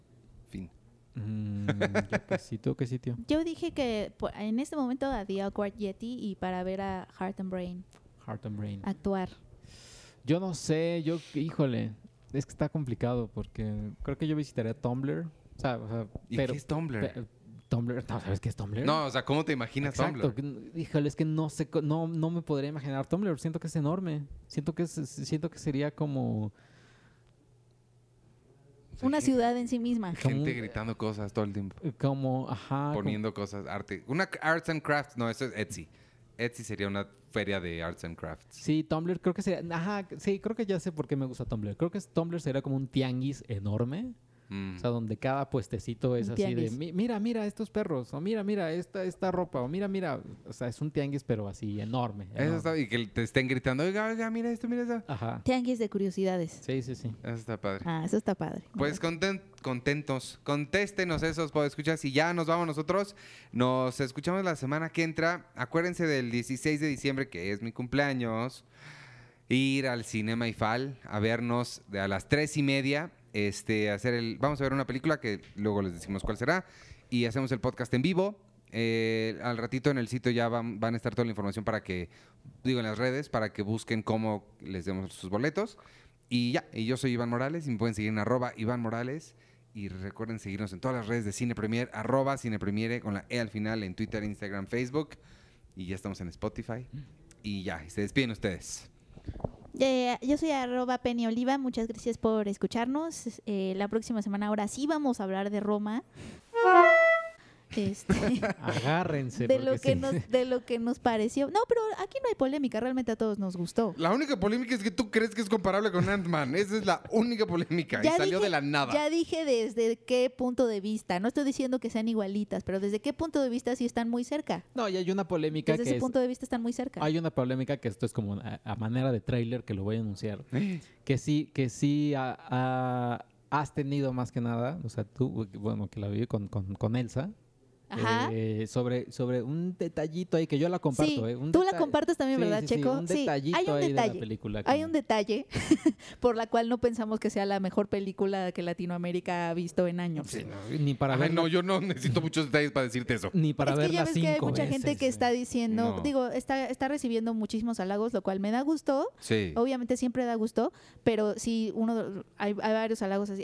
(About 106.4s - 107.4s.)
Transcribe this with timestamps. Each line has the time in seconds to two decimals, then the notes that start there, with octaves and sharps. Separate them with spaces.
106.55 A#4
106.64 F#4
106.73 F4
106.83 E5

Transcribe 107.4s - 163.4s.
Este, Agárrense. de, lo que sí. nos, de lo que nos pareció. No, pero aquí no hay polémica, realmente a todos nos gustó. La única polémica es que tú crees que es comparable con Ant-Man. Esa es la única polémica. y salió dije- de la nada. Ya dije desde qué punto de vista. No estoy diciendo que sean igualitas, pero desde qué punto de vista sí están muy cerca. No, y hay una polémica Desde que ese es... punto de vista están muy cerca. Hay una polémica que esto es como a, a manera de tráiler que lo voy a anunciar. Eh, Que sí, que sí ha- ha- has tenido más que nada, o sea, tú, bueno, que la viví con, con, con Elsa. Eh, sobre, sobre un detallito ahí que yo la comparto. Sí, eh, un tú la compartes también, Sí, ¿verdad, sí, sí, Checo? un Sí, detallito hay un ahí de detalle. la película. Hay como- un detalle por la cual no pensamos que sea la mejor película que Latinoamérica ha visto en años. Sí, no, ni para ver no, yo no necesito muchos detalles para decirte eso. ni para es que ya verla ves que hay cinco mucha gente que eh. está diciendo, No. digo, está, está recibiendo muchísimos halagos, lo cual me da gusto. Sí. Obviamente siempre da gusto, pero sí, uno hay, hay varios halagos así.